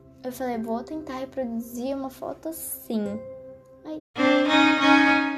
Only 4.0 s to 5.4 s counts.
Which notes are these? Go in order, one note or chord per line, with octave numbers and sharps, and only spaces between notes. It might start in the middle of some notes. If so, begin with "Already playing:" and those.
C4 D4
C#4 D#4
C#4 D#4